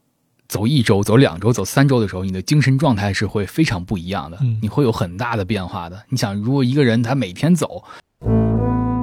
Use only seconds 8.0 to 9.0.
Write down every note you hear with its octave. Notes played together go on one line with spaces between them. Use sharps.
A1 A3
B3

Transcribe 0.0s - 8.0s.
走一周、走两周、走三周的时候，你的精神状态是会非常不一样的，你会有很大的变化的。你想，如果一个人他每天走